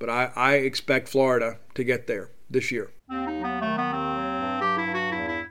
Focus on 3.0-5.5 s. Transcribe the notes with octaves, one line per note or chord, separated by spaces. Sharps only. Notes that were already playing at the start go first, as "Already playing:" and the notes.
D#2 C4
D#4
F#3
B3
D#3 A3
B3
D#2
C4
F#3
G2
F#3 G4
E4
G2
F#4
E2 E4
E4